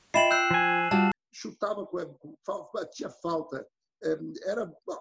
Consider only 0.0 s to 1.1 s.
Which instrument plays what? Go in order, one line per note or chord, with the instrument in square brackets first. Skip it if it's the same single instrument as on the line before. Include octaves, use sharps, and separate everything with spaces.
[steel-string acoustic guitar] F4 G5 [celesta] D#5 E5 B5 [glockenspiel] C7 E7 F#7
[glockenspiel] E6 F#6 C7 [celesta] G6
[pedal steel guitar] F3 G#5
[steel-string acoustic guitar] G3 F4 F#4 [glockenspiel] A5